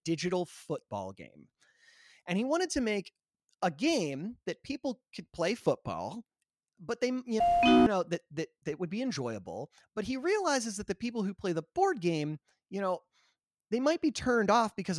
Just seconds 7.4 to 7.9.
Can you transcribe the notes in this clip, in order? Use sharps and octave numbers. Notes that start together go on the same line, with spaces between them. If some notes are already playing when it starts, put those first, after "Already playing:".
Already playing: F5
B3 D#4 F#4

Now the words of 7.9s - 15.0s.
know, that that that would be enjoyable. But he realizes that the people who play the board game, you know, they might be turned off because